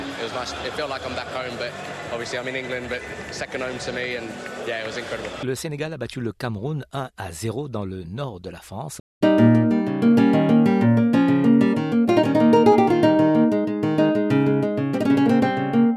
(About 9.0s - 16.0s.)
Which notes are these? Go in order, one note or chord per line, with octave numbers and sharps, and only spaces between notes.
G3 D#4
A#2
A#3
G3
C#3
A#3
G3 C#4
D#3
A#3
G3
A#2
A#3
F3 C#4
C#3
A#3
G3
D#3
A#3
G3 F4
D#4
D#3 C#4
D#4
A#3
A#3 A#4
G#4
A#3
G4
D#3 F4
G3 D#4
D#3
A#3
G#3
G#3
D#3
G#3 D#4
G#3
C#3
G#3
G#3
C#3
G3 C4
D#4
C#4
C#3
C#4
A#3 C4
G3 C4
C#3
A#3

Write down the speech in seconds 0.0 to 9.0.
It was nice. It felt like I'm back home, but obviously I'm in England, but second home to me, and Le Sénégal a battu le Cameroun 1 à 0 dans le nord de la France